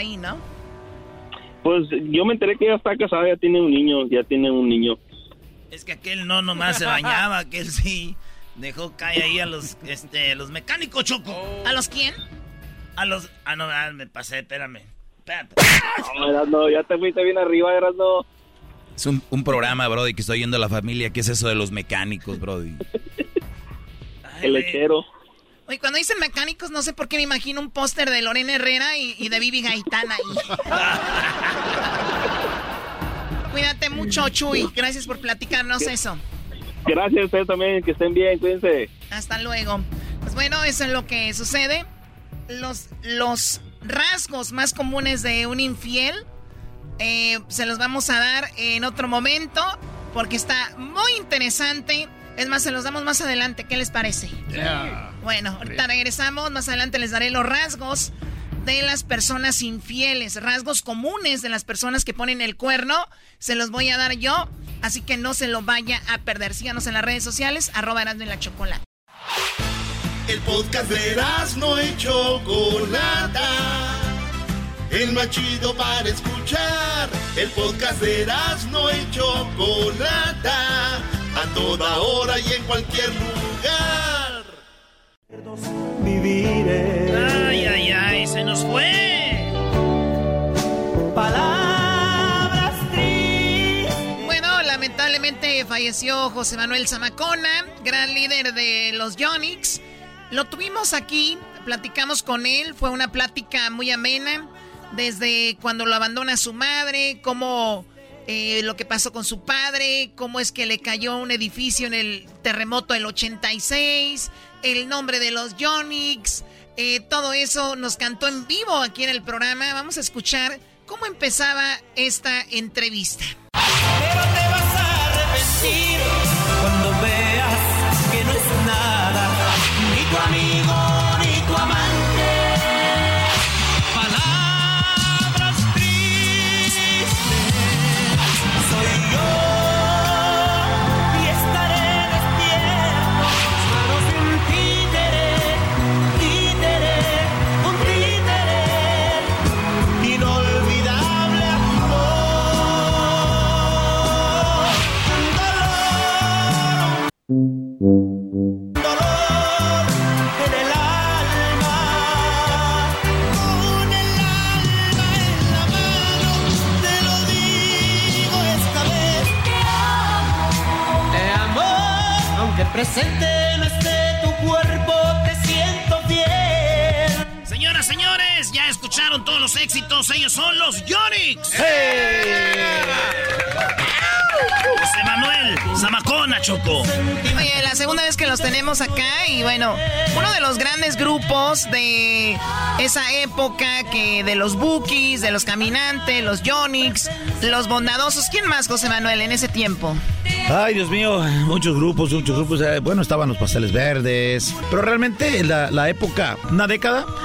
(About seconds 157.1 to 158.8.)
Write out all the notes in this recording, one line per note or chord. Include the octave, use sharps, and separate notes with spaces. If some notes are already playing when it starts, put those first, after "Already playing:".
C3
G2
G2